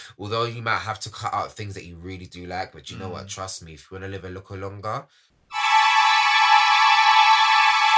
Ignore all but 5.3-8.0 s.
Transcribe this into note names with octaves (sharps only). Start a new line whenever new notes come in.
G#5 A5 B5 C#6 D6 E6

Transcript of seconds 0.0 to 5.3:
although you might have to cut out things that you really do like, but you know what? Mm. Trust me, if you want to live a little longer,